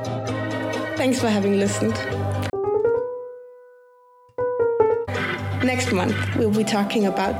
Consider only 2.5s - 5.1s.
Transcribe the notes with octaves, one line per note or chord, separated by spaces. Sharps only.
G4
G#4
A4
A#4
B4
B4
A#4
A4
A#4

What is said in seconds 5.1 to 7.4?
Next month, we'll be talking about